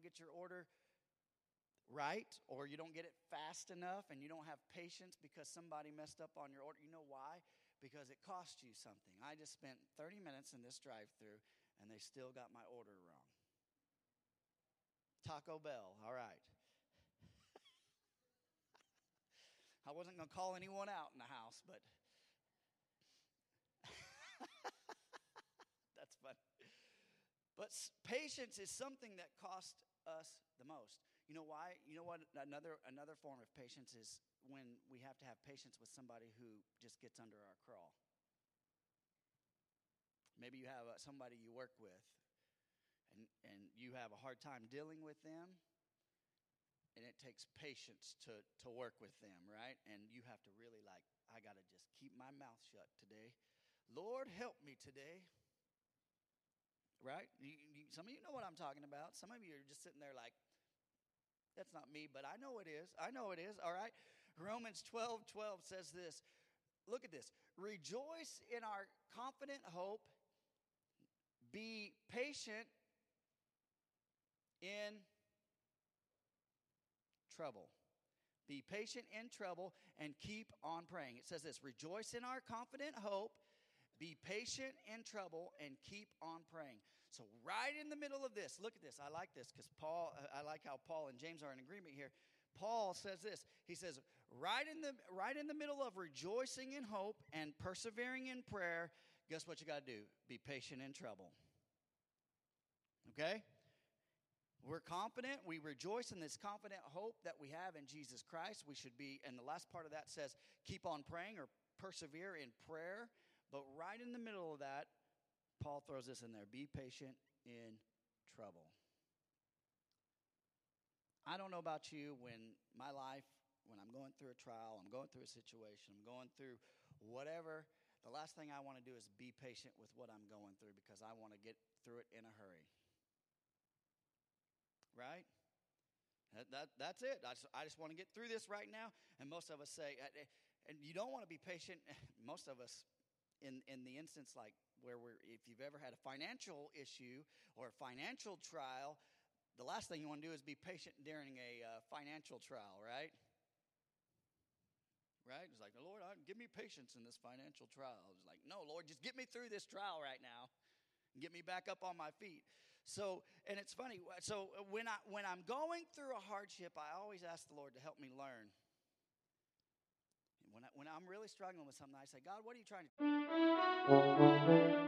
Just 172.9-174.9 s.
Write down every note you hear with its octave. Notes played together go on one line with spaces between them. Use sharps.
D4
E4
F#4
C#3 F#4
D3 E4
E3 D4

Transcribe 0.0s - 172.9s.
get your order right or you don't get it fast enough and you don't have patience because somebody messed up on your order? You know why? Because it cost you something. I just spent 30 minutes in this drive through and they still got my order wrong. Taco Bell, all right. I wasn't going to call anyone out in the house, but that's fun. But patience is something that costs us the most. You know why? You know what? Another another form of patience is when we have to have patience with somebody who just gets under our crawl. Maybe you have uh, somebody you work with and, and you have a hard time dealing with them, and it takes patience to, to work with them, right? And you have to really, like, I got to just keep my mouth shut today. Lord, help me today. Right? You, you, some of you know what I'm talking about. Some of you are just sitting there like, that's not me, but I know it is. I know it is. All right. Romans 12 12 says this. Look at this. Rejoice in our confident hope be patient in trouble. Be patient in trouble and keep on praying. It says this Rejoice in our confident hope. Be patient in trouble and keep on praying. So, right in the middle of this, look at this. I like this because Paul, I like how Paul and James are in agreement here. Paul says this. He says, right in the right in the middle of rejoicing in hope and persevering in prayer, guess what you got to do? Be patient in trouble. Okay? We're confident. We rejoice in this confident hope that we have in Jesus Christ. We should be, and the last part of that says, keep on praying or persevere in prayer. But right in the middle of that, Paul throws this in there be patient in trouble. I don't know about you when my life, when I'm going through a trial, I'm going through a situation, I'm going through whatever, the last thing I want to do is be patient with what I'm going through because I want to get through it in a hurry right? That, that, that's it. I just, I just want to get through this right now. And most of us say, and you don't want to be patient. Most of us, in, in the instance like where we're, if you've ever had a financial issue or a financial trial, the last thing you want to do is be patient during a uh, financial trial, right? Right? It's like, Lord, give me patience in this financial trial. It's like, no, Lord, just get me through this trial right now and get me back up on my feet. So, and it's funny. So when I when I'm going through a hardship, I always ask the Lord to help me learn. When, I, when I'm really struggling with something, I say, God, what are you trying